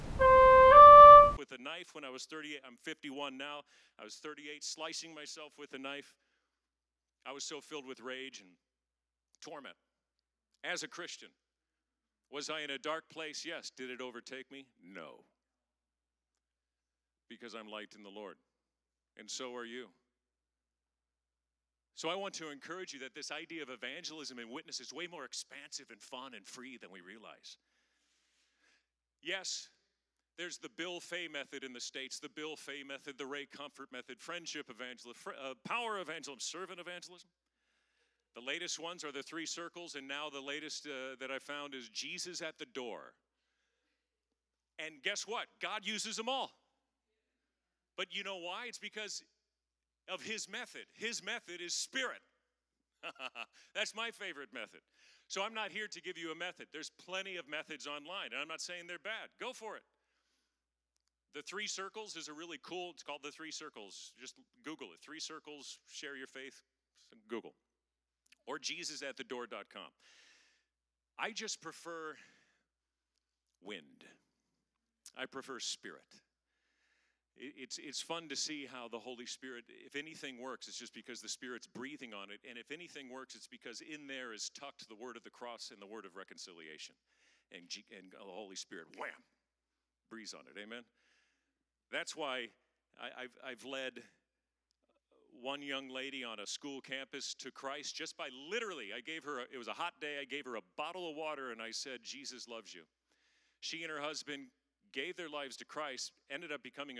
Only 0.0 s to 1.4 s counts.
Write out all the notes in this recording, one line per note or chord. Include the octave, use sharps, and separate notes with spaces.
C5
D5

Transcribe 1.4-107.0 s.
with a knife when I was 38. I'm 51 now. I was 38, slicing myself with a knife. I was so filled with rage and torment as a Christian. Was I in a dark place? Yes. Did it overtake me? No. Because I'm light in the Lord. And so are you. So I want to encourage you that this idea of evangelism and witness is way more expansive and fun and free than we realize. Yes, there's the Bill Fay method in the States, the Bill Fay method, the Ray Comfort method, friendship evangelism, uh, power evangelism, servant evangelism. The latest ones are the three circles, and now the latest uh, that I found is Jesus at the door. And guess what? God uses them all. But you know why? It's because of His method. His method is spirit. That's my favorite method. So I'm not here to give you a method. There's plenty of methods online, and I'm not saying they're bad. Go for it. The three circles is a really cool, it's called the three circles. Just Google it. Three circles, share your faith, Google or jesusatthedoor.com. I just prefer wind. I prefer spirit. It's, it's fun to see how the Holy Spirit, if anything works, it's just because the Spirit's breathing on it. And if anything works, it's because in there is tucked the word of the cross and the word of reconciliation. And, G, and the Holy Spirit, wham, breathes on it. Amen? That's why I, I've, I've led one young lady on a school campus to Christ just by literally, I gave her, a, it was a hot day, I gave her a bottle of water and I said, Jesus loves you. She and her husband gave their lives to Christ, ended up becoming